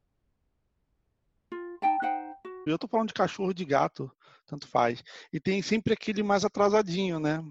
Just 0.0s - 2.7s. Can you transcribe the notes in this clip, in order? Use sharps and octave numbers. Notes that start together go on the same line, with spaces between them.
F4
D#4 G4 G5 A5
D#4 C5 F#5 G5
F#4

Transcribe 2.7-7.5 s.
E eu estou falando de cachorro de gato, tanto faz. E tem sempre aquele mais atrasadinho, né?